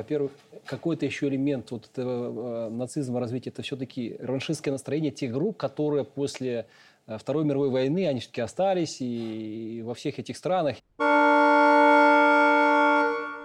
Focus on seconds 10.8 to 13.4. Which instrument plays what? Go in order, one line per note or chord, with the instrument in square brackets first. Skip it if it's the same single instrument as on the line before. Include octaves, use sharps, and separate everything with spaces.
[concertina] D4 A#4 C#6